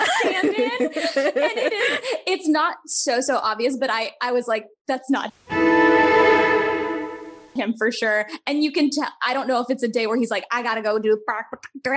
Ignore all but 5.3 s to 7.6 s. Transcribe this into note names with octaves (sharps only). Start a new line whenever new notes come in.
D#4 E4 G#4 A4 B4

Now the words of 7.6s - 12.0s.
him for sure and you can tell i don't know if it's a day where he's like i gotta go do